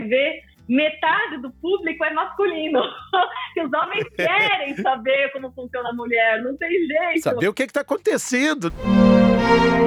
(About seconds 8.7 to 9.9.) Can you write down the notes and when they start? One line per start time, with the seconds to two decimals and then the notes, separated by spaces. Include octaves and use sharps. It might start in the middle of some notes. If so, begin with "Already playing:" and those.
8.81 A#2 G3 A#3 C5
9.38 C3 F3 A#3 A#4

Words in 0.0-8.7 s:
ver, metade do público é masculino. que os homens querem saber como funciona a mulher, não tem jeito. Saber o que está acontecendo,